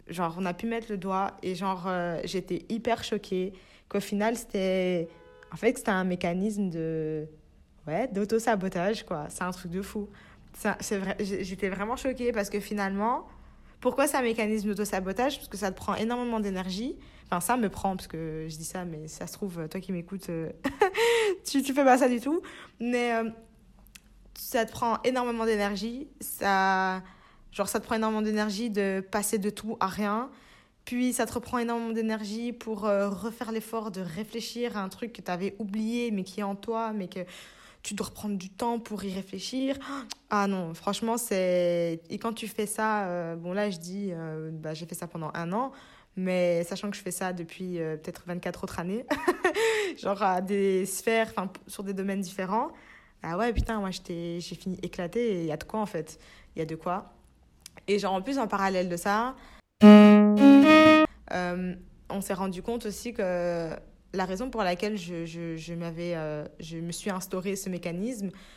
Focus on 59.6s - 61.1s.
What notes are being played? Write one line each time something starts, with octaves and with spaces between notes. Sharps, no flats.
G#3
C#4
D#4